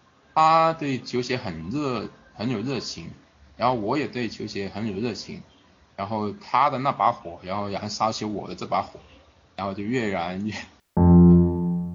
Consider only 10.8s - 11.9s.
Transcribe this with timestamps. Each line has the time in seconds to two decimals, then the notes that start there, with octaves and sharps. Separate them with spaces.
10.97 F2